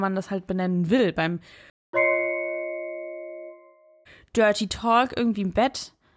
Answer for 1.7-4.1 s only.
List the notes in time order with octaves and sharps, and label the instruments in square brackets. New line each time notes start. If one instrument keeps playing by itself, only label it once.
[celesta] F4 C#5 D#5 C6 C7 C#7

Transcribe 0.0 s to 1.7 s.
man das halt benennen will, beim